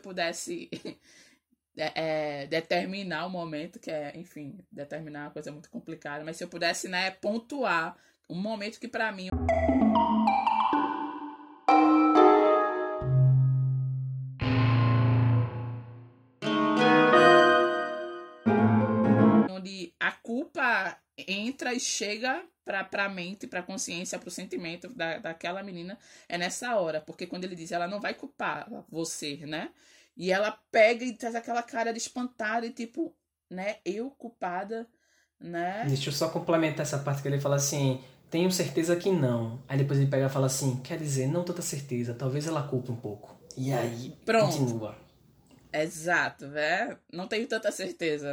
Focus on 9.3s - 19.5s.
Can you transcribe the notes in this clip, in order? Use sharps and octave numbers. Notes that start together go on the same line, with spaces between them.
E2
E5
C4
A3
A#5
G5
A5
B5
D4
D#3 D#4 C5 G5 E6
G#3 D#4 F#4 G#4 A4 D#5 F#5
C3
A#2 C#3 C4
G#3 A3 D#4
D#3 B3 B4 G#5
F4 D#5 F#6 G6
A#3 B3 G4 G#4 F5
A2
C5
A#2 C#3 G#3 B3
D#3 A3 A#3 C#4 E4 A#4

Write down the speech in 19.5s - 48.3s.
onde a culpa entra e chega pra, pra mente, pra consciência, pro sentimento da, daquela menina, é nessa hora. Porque quando ele diz, ela não vai culpar você, né? E ela pega e traz aquela cara de espantada e tipo, né, eu culpada, né? Deixa eu só complementar essa parte que ele fala assim, tenho certeza que não. Aí depois ele pega e fala assim: quer dizer, não tanta certeza, talvez ela culpe um pouco. E aí, Pronto. continua. Exato, né? Não tenho tanta certeza,